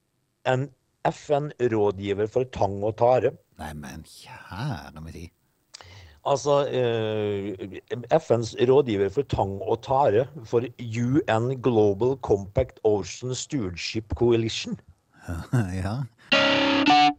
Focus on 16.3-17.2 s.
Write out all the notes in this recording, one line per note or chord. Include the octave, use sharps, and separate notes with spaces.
C#4 D#4
D4 F#5